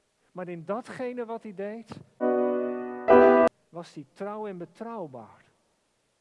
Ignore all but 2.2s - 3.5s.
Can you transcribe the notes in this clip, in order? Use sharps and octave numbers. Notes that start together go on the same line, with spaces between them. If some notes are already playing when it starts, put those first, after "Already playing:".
Already playing: B3 D4 F#4 B4 D#5
B3 E4 G4 B4 E5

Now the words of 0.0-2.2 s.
Maar in datgene wat hij deed,